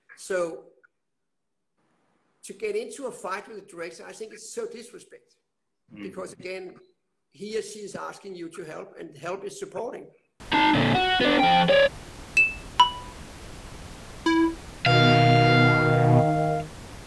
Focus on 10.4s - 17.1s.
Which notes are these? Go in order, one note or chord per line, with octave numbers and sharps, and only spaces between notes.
D#4 A5
A#2 D3
F#4
B3 D4
F3 G5
C#5 D5
E7
B5
E4
B2 D#3 F5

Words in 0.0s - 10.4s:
So to get into a fight with the director, I think it's so disrespect. Mm. Because again, he or she is asking you to help, and help is supporting.